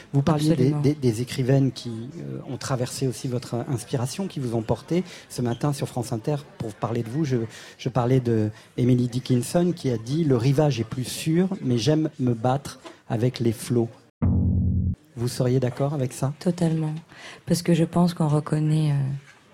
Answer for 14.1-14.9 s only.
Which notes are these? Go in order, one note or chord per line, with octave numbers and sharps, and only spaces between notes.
E1 F#2 A#3